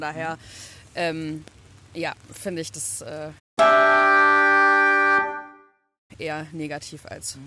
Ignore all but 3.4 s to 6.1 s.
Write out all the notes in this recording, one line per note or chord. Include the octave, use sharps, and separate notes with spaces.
D4 G4 E5 G5 G#5